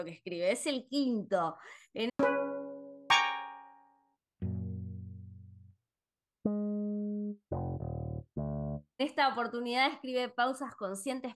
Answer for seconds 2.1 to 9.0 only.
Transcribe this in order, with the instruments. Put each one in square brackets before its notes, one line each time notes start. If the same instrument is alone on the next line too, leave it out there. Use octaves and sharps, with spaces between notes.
[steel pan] C#4 B4
G5 G#5 A#5 C#6 D6
[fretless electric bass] F#2 A#2
[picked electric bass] G#3
F1
D#1
D2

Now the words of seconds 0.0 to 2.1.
que escribe, es el quinto. En